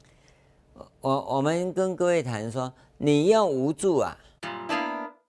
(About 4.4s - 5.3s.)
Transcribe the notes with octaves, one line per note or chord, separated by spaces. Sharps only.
F#2 A#2 G3
A#3 B3 D4 E4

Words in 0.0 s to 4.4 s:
我我们跟各位谈说，你要无助啊，